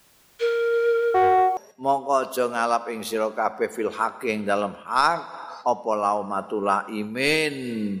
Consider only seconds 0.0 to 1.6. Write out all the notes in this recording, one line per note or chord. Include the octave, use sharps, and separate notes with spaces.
A#4
F#4